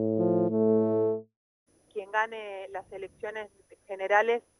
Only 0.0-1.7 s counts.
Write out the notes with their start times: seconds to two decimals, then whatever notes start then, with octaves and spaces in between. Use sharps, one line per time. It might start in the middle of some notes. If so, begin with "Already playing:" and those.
Already playing: A2
0.18 F3
0.50 A2 A3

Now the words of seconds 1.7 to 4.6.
quien gane las elecciones generales